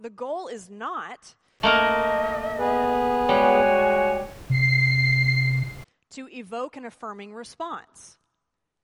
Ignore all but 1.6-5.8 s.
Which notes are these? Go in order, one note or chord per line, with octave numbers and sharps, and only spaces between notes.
A3 A#3 A#4 D#5
B3 G#4 B4
G3 G#3 F#4 C#5 G#5
C3 C7